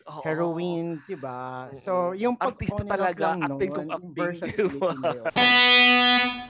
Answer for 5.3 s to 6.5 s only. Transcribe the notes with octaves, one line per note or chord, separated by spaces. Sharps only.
B3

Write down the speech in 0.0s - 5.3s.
heroine, oh. 'di ba? So, yung pag artista talaga, acting kung acting.